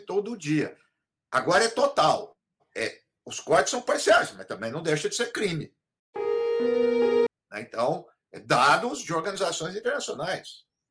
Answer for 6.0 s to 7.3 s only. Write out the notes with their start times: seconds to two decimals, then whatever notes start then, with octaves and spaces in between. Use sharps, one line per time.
6.16 G#4 A#4
6.60 B3
7.02 G#4